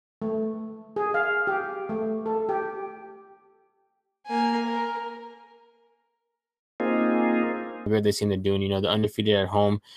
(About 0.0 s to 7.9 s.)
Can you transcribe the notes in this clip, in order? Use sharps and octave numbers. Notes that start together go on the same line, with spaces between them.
A3
G#4
F5
G4
A3
A4
G4
A#3 G#5
A#4
A#3 C4 D#4 F4 G#4